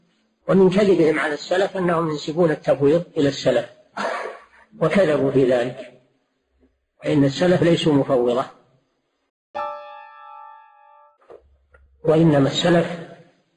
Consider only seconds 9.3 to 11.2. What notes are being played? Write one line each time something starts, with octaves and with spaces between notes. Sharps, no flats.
D5 G#5 A5 D6 E6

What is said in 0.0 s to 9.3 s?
ومن كذبهم على السلف أنهم ينسبون التفويض إلى السلف. وكذبوا في ذلك. فإن السلف ليسوا مفوضة